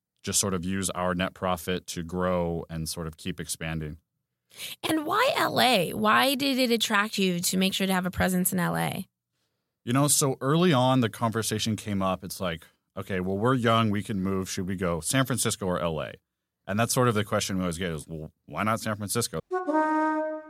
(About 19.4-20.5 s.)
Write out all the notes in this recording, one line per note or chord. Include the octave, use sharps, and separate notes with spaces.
F#4
D4
D#4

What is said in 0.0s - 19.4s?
just sort of use our net profit to grow and sort of keep expanding. And why LA? Why did it attract you to make sure to have a presence in LA? You know, so early on, the conversation came up. It's like, okay, well, we're young. We can move. Should we go San Francisco or LA? And that's sort of the question we always get is, well, why not San Francisco?